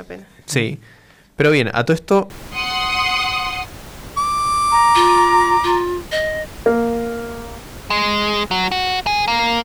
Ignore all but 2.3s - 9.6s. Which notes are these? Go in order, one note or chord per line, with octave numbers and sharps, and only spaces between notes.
F#5 C6 D#6
D6
A#5
F4
F4
D#5
A#3
G#3
F#3
F#4
G#4
A#3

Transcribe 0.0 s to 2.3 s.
pena. Sí. Pero bien, a todo esto,